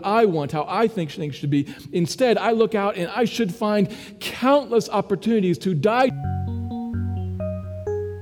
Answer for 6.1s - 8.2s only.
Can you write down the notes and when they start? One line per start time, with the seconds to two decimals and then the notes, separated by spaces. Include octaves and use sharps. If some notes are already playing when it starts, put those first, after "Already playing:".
Already playing: C#3 F#5
6.24 F#2
6.47 A#3
6.71 A#3
6.94 F#2
7.17 F#3
7.40 F#2 D#5
7.63 F#2
7.87 F#2 G#4